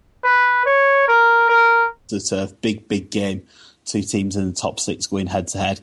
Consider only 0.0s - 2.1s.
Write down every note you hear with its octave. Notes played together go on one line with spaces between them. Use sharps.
B4
C#5
A#4
A#4